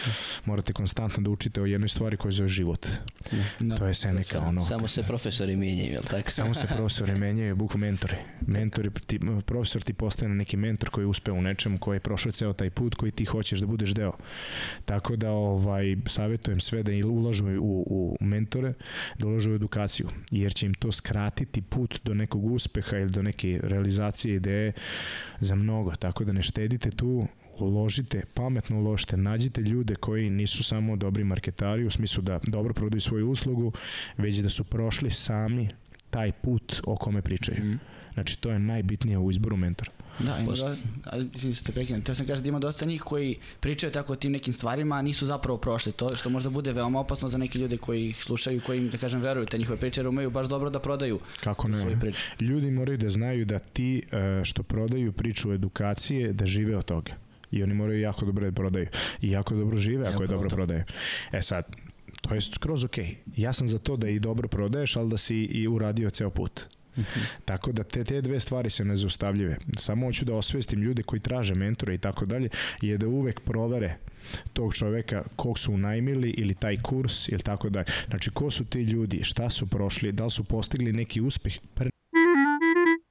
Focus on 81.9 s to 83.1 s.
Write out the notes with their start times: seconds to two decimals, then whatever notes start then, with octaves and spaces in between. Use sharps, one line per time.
82.15 E4
82.25 F4
82.35 C#4
82.45 D4
82.61 E4
82.75 F4
82.86 E4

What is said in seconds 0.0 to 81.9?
Morate konstantno da učite o jednoj stvari koja zove život. Da. To je Seneca ono. Samo se profesori mijenjaju, jel tako? Samo se profesori menjaju, buku mentori. Mentori, ti, profesor ti postane neki mentor koji je uspeo u nečemu, koji je prošao ceo taj put koji ti hoćeš da budeš deo. Tako da ovaj savetujem sve da ulažu u, u mentore, da ulažu u edukaciju, jer će im to skratiti put do nekog uspeha ili do neke realizacije ideje za mnogo. Tako da ne štedite tu, uložite, pametno uložite, nađite ljude koji nisu samo dobri marketari u smislu da dobro prodaju svoju uslugu, već da su prošli sami taj put o kome pričaju. Mm. Znači, to je najbitnije u izboru mentora. Da, ima Post- da, ali izvini što te prekinem. Te sam kažem da ima dosta njih koji pričaju tako o tim nekim stvarima, a nisu zapravo prošli. To što možda bude veoma opasno za neke ljude koji ih slušaju, koji im, da kažem, veruju te njihove priče, jer umeju baš dobro da prodaju Kako svoje ne? priče. Ljudi moraju da znaju da ti e, što prodaju priču edukacije, da žive od toga. I oni moraju jako dobro da prodaju. I jako dobro žive ako je dobro to. prodaju. E sad, to je skroz ok. Ja sam za to da i dobro prodaješ, ali da si i uradio ceo put. Tako da te, te dve stvari se ne zaustavljive. Samo hoću da osvestim ljude koji traže mentora i tako dalje, je da uvek provere tog čoveka kog su unajmili ili taj kurs ili tako dalje. Znači ko su ti ljudi, šta su prošli, da li su postigli neki uspeh pre